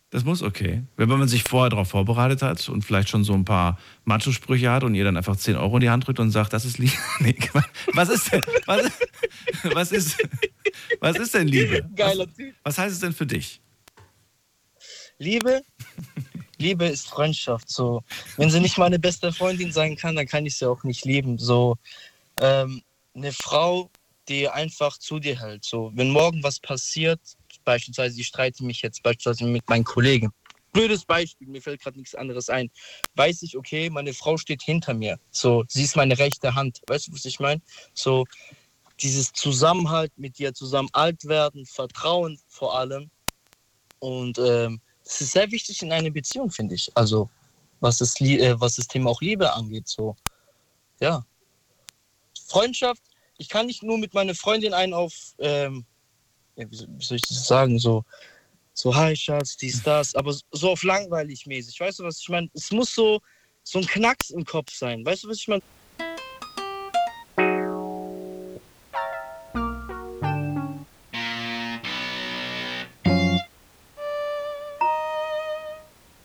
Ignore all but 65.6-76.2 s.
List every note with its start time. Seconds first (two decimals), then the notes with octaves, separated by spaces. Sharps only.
65.99 E4
66.17 C5
66.42 D#6
66.57 G4
66.94 F5
67.07 A#5
67.38 F#3 D#4 F#4 G#4
68.93 C#5 E5 G5 A#5 F6 A6
69.13 E5
69.54 B1 A#3 D6 F6
69.89 F#4 A#4
70.22 G#2 D3 D4 G5 E7
70.56 C#4
71.14 A#2
71.84 B1 B3
73.06 F#2 F3 C#4 F5
73.99 D5
74.81 D#5 A#5